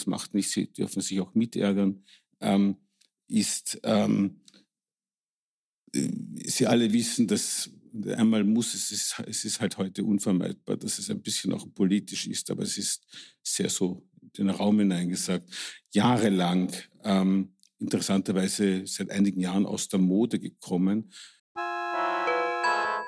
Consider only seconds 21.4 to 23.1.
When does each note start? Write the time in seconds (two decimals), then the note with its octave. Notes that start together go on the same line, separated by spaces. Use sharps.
21.57 F4 G#5 E6
21.92 F3 F#3 E4
22.27 B4
22.64 F3 G#3 A3 B5 G#6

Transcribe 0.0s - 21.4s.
macht nicht, sie dürfen sich auch mitärgern, ähm, ist, ähm, Sie alle wissen, dass einmal muss es, ist, es ist halt heute unvermeidbar, dass es ein bisschen auch politisch ist, aber es ist sehr so in den Raum hineingesagt. Jahrelang ähm, interessanterweise seit einigen Jahren aus der Mode gekommen.